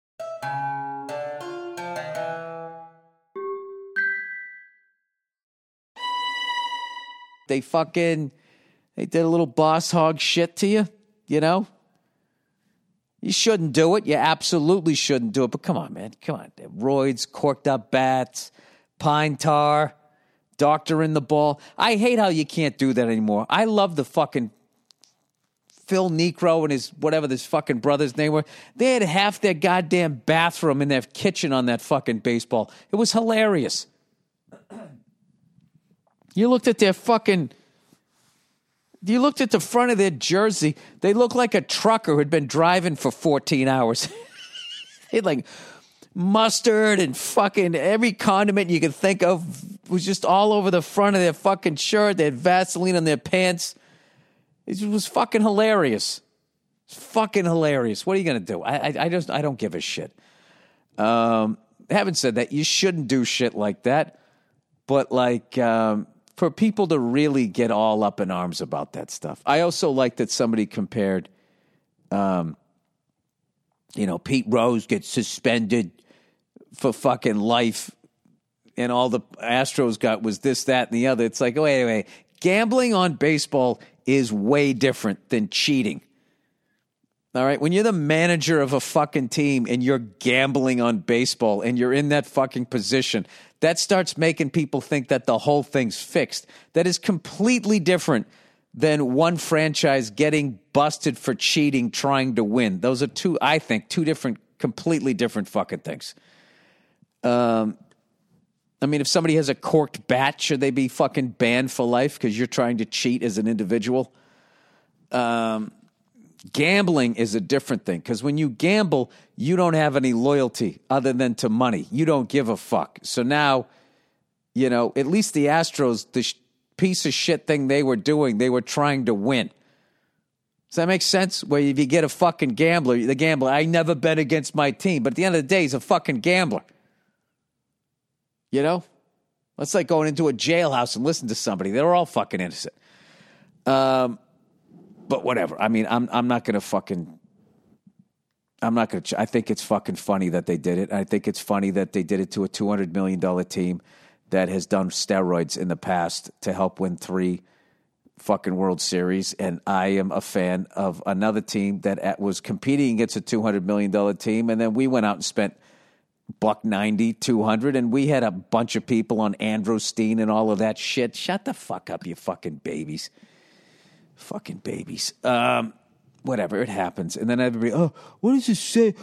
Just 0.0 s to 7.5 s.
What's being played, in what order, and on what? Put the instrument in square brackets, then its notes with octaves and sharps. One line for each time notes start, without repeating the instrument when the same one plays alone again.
[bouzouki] E5
C#3
D3
F4
F3
D#3
E3
[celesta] G4
G6 G#6 B6
[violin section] B5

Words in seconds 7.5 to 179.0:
They fucking, they did a little boss hog shit to you, you know? You shouldn't do it. You absolutely shouldn't do it. But come on, man. Come on. Roids, corked up bats, pine tar, doctor in the ball. I hate how you can't do that anymore. I love the fucking Phil Niekro and his whatever this fucking brother's name were. They had half their goddamn bathroom in their kitchen on that fucking baseball. It was hilarious. You looked at their fucking. You looked at the front of their jersey. They looked like a trucker who had been driving for 14 hours. had like mustard and fucking every condiment you could think of was just all over the front of their fucking shirt. They had Vaseline on their pants. It was fucking hilarious. It's fucking hilarious. What are you going to do? I, I, I, just I don't give a shit. Um, having said that, you shouldn't do shit like that. But like um, for people to really get all up in arms about that stuff. I also like that somebody compared, um, you know, Pete Rose gets suspended for fucking life, and all the Astros got was this, that, and the other. It's like, wait, wait, gambling on baseball is way different than cheating. All right. When you're the manager of a fucking team and you're gambling on baseball and you're in that fucking position, that starts making people think that the whole thing's fixed. That is completely different than one franchise getting busted for cheating trying to win. Those are two, I think, two different, completely different fucking things. Um, I mean, if somebody has a corked bat, should they be fucking banned for life because you're trying to cheat as an individual? Um, gambling is a different thing because when you gamble, you don't have any loyalty other than to money. You don't give a fuck. So now, you know, at least the Astros, the sh- piece of shit thing they were doing, they were trying to win. Does that make sense? Where if you get a fucking gambler, the gambler, I never bet against my team, but at the end of the day, he's a fucking gambler. You know? That's like going into a jailhouse and listen to somebody. They're all fucking innocent. Um, but whatever. I mean, I'm I'm not gonna fucking. I'm not gonna. I think it's fucking funny that they did it. I think it's funny that they did it to a 200 million dollar team that has done steroids in the past to help win three fucking World Series. And I am a fan of another team that was competing against a $200 million team. And then we went out and spent buck 90, 200. And we had a bunch of people on Androstene and all of that shit. Shut the fuck up, you fucking babies. Fucking babies. Um, whatever, it happens. And then everybody, oh, what does it say?